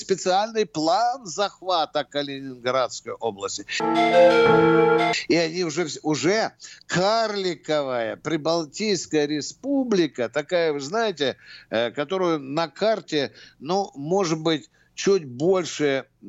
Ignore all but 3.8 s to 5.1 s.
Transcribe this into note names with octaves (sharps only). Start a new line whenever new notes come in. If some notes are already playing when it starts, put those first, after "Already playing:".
Already playing: E3 A#3 E4 A4
F5
C5
A#4
E3 A3 E4
F5